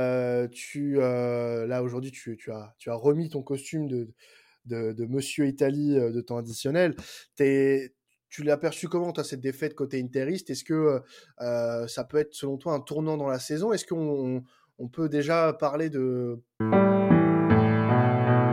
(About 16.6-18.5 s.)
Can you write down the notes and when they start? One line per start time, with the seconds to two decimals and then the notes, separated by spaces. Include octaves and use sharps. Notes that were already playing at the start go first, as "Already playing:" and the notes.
Already playing: A2
16.72 G3
17.10 E3
17.50 A2
17.89 B2
18.27 B2